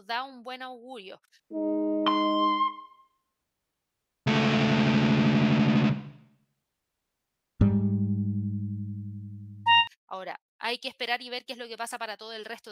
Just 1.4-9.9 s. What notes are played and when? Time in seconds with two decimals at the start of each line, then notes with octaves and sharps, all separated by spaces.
1.53 G#3 D#4
2.08 C6
4.27 C#2 A3
7.61 G#2 G3
9.66 A#5